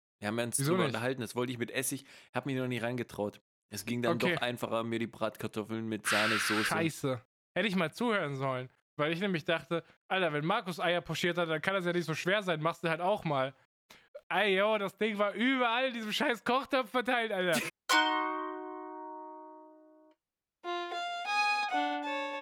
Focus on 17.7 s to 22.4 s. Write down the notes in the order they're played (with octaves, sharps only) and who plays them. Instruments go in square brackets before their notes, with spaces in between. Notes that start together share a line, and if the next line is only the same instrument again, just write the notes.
[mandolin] D#4 F#4 C6 F#6
[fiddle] F4
F5
G#5 D#6
D4 F#5
C#5 A5